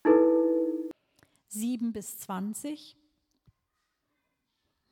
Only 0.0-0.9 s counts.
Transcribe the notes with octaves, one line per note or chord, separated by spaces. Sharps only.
D#4 E4 A4 B4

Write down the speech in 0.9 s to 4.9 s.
7 bis 20.